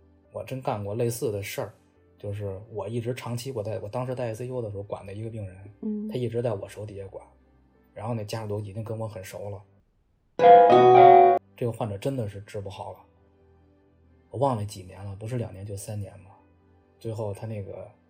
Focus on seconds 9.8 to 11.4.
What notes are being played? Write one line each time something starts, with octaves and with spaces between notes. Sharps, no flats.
E3 B4 C5 F5
B2 F#4 D#5
C#5 F5 G5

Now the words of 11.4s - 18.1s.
这个患者真的是治不好了，我忘了几年了，不是两年就三年嘛，最后他那个